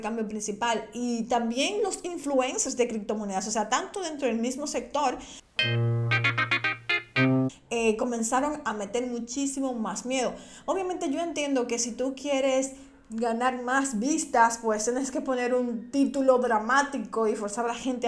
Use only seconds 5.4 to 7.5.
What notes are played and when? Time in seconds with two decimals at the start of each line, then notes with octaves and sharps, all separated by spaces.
5.59 A#2 C5 D#5
6.11 D#4 G4
6.24 C#4 F4
6.38 C4 D#4
6.51 C#4 F4
6.64 D#4 G4
6.89 F4 G#4
7.16 C3 D#4 G4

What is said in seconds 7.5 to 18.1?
eh, comenzaron a meter muchísimo más miedo. Obviamente yo entiendo que si tú quieres ganar más vistas, pues tienes que poner un título dramático y forzar a la gente